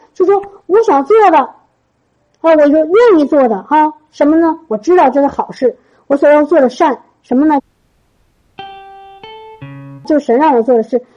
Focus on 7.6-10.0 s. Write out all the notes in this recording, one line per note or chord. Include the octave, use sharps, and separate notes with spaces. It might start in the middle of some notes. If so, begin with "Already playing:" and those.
G4
A4
C#3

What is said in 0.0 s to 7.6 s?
就说我想做的，啊，我就愿意做的哈。什么呢？我知道这是好事，我所要做的善什么呢？